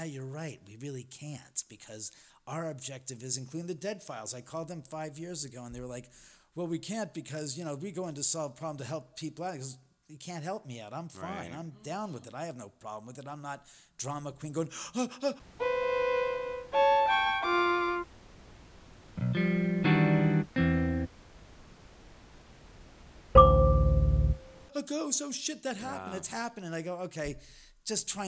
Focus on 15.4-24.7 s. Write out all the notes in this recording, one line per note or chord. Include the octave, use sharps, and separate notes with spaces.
B4 C5
C#5 A5
G5 C#6
F4 D6
B1 F2
F3 G3
D#3 E3 G3 D4 F#4
E2 E3 C4
A1 D2 C5 D6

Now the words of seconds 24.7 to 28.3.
a ghost. Oh, shit, that happened. Yeah. It's happening. I go, okay, just try